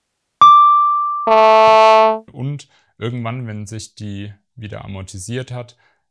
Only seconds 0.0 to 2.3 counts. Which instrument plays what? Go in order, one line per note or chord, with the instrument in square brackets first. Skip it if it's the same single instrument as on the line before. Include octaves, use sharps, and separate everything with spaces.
[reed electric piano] D6
[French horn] A3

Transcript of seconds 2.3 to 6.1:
und irgendwann, wenn sich die wieder amortisiert hat,